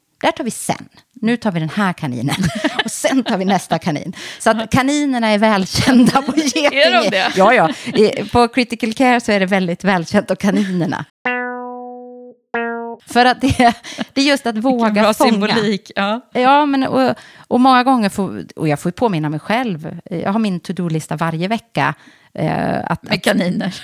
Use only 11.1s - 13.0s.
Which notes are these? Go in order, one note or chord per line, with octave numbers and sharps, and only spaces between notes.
B3
A#3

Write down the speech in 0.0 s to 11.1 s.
Det här tar vi sen. Nu tar vi den här kaninen och sen tar vi nästa kanin. Så att kaninerna är välkända på Getinge. Är de det? Ja, ja. På critical care så är det väldigt välkänt och kaninerna.